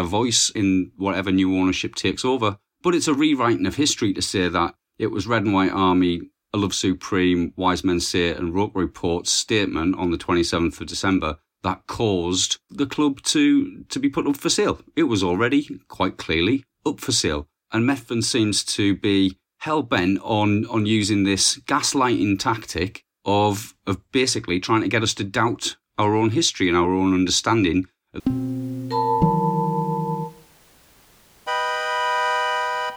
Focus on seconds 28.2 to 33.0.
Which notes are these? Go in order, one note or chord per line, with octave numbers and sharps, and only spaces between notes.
B2 C4
A#4 A5 B5
D#3 E3 F#3
B4 D#5 G5 B5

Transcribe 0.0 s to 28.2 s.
a voice in whatever new ownership takes over. But it's a rewriting of history to say that it was Red and White Army, A Love Supreme, Wise Men Say, and Roker Report's statement on the 27th of December that caused the club to, to be put up for sale. It was already quite clearly up for sale. And Methven seems to be hell bent on, on using this gaslighting tactic of, of basically trying to get us to doubt our own history and our own understanding of